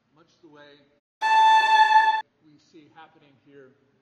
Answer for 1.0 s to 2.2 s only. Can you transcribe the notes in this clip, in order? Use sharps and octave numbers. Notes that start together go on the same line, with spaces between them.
A5